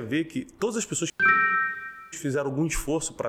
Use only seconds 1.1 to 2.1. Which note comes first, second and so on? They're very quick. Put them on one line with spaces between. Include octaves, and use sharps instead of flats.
G6 D7 E6 A#6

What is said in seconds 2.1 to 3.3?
que fizeram algum esforço para